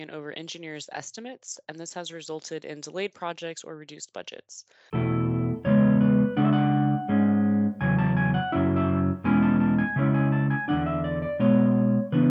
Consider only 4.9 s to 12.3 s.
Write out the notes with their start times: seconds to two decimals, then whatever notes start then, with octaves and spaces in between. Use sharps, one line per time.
4.93 E2 B2 A3 E4 A4
5.64 E2 C#3 G#3 B3 C#5
6.01 B4
6.37 C#3 G#3 D4 F#5
6.45 E5
6.53 F#5
7.08 G#2 G#3 C#4
7.81 E2 C#3 F#3 G#5
7.99 A5
8.17 G#5
8.34 F#5
8.52 F#2 C#3 F#3 C#4 E4 E5
8.76 E5
9.24 E2 B2 G#3 C#4 E4 G#5
9.43 A5
9.60 A5
9.78 G#5
9.96 C#3 G#3 C#4 E4 E5
10.14 G#5
10.32 A5
10.50 G#5
10.68 E2 D3 G#3 D4 F#5
10.86 E5
11.04 D5
11.22 D5
11.39 B2 G#3 B3 C#5
12.12 C#3 E3 B3 D4 B4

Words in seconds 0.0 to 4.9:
in over engineers' estimates, and this has resulted in delayed projects or reduced budgets.